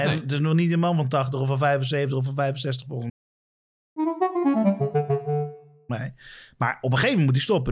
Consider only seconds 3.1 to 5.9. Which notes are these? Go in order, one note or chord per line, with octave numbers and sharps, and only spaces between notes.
D#4
E4
F#4
F4
C#4
A3
G3
C#3
D3
C#3
D3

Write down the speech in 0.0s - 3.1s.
Nee. Het is nog niet een man van 80 of van 75 of van 65 volgens